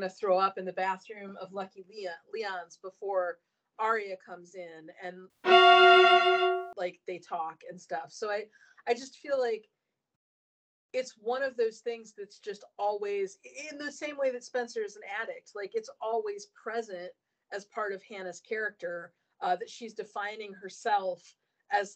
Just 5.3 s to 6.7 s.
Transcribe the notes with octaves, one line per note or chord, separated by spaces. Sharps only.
F#4 F5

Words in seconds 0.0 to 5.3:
to throw up in the bathroom of Lucky Leon, Lyon's before Aria comes in and